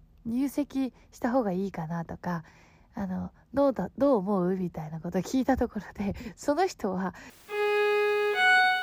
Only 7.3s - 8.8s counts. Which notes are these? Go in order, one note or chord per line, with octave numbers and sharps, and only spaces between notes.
G#4
F#5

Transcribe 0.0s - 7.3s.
入籍した方がいいかなとかあの、どうだ、どう思う？みたいなことを聞いたところで、 その人は